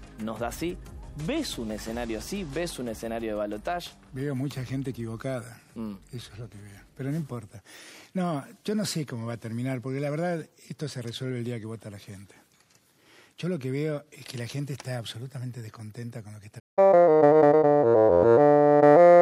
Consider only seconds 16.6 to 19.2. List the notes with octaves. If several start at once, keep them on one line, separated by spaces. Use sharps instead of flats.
G3
F3
D#3
D3
D#3
D3
D#3
D3
A#2
A2
F2
A#2
D3
D3
F3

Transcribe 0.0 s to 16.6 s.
nos da así. ¿Ves un escenario así? ¿Ves un escenario de balotaje? Veo mucha gente equivocada. Mm. Eso es lo que veo. Pero no importa. No, yo no sé cómo va a terminar, porque la verdad esto se resuelve el día que vota la gente. Yo lo que veo es que la gente está absolutamente descontenta con lo que está